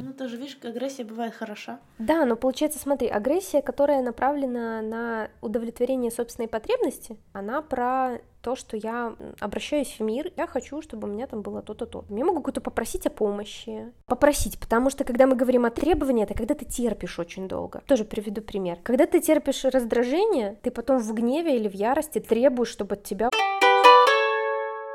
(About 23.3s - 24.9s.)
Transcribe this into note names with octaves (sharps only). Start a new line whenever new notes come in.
A4
G4
G4 B4
B4 D5
A4 C#5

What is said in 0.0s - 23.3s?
Ну тоже видишь, агрессия бывает хороша. Да, но получается, смотри, агрессия, которая направлена на удовлетворение собственной потребности, она про то, что я обращаюсь в мир, я хочу, чтобы у меня там было то-то, то. Я могу кого-то попросить о помощи. Попросить, потому что когда мы говорим о требовании, это когда ты терпишь очень долго. Тоже приведу пример. Когда ты терпишь раздражение, ты потом в гневе или в ярости требуешь, чтобы от тебя